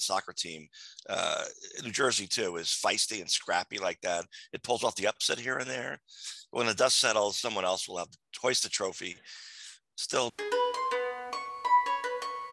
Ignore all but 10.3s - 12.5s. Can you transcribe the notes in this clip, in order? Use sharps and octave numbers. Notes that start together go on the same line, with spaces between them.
G#4
B4
C6
B3
C#6
B5
C#5
B4
C#6